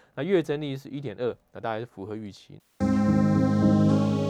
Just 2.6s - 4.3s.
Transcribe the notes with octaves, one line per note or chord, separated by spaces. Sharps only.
G#2 C4
D#3
G#2
D#3
G#3 C#4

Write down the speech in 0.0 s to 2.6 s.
那月增率是一点二，那大概是符合预期。